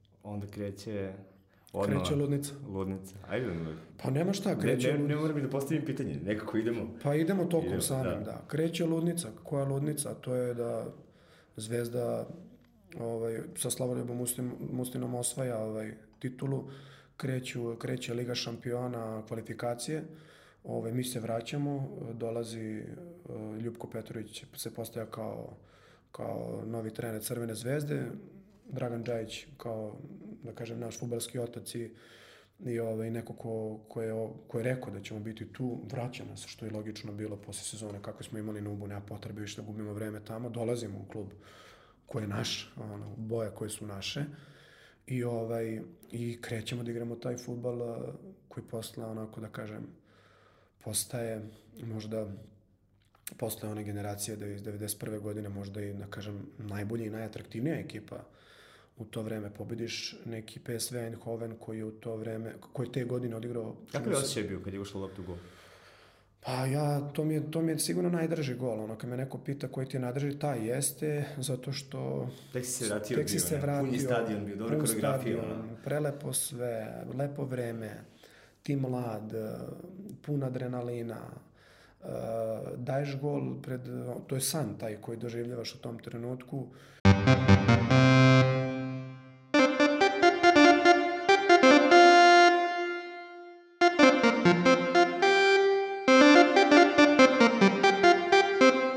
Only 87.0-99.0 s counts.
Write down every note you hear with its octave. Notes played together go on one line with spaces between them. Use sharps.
G2
C3
G2
A#2
C3
D4
C4
D4
G4
F4
F4
D4
F4
F4
G4
F4
C4
D4
F4
F4
D4
C4
A#3
F3
C4
F4
G4
C4
D4
F4
G4
D4
F4
D4
C4
A#3
G3
G4
F4
G4
C4